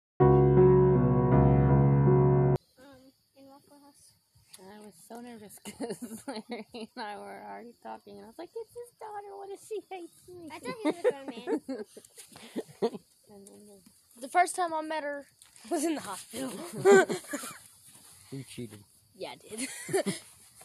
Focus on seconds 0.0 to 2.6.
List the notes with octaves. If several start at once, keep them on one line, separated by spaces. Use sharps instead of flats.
C#2 F#4
F#3
B2
C#2
C#2
F#3